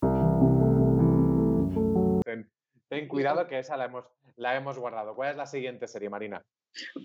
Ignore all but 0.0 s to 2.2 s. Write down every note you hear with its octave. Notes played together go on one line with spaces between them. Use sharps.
C2
E3
C3
A3
C2
E3
C3
A3
F#2
A3
F#3